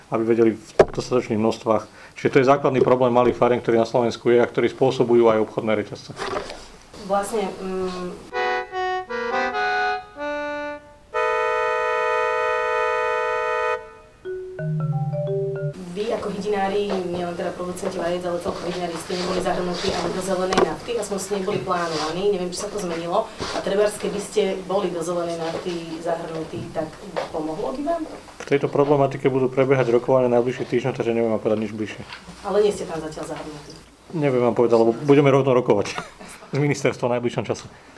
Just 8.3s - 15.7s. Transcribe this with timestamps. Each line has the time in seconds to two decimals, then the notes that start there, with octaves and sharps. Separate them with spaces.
8.34 F#4 G#4 B4
8.73 F#4
9.10 A#3 B4
9.32 B3 G4 C5
9.53 G#4 F#5
10.18 D4
11.14 A4 B4 D#5
14.25 F#4
14.59 D#3
14.80 C#3
14.92 G5
15.13 D5
15.27 G4
15.56 D3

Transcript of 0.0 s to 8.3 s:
aby vedeli v dostatočných množstvách. Čiže to je základný problém malých fariem, ktorý na Slovensku je a ktorý spôsobujú aj obchodné reťazce vlastne um,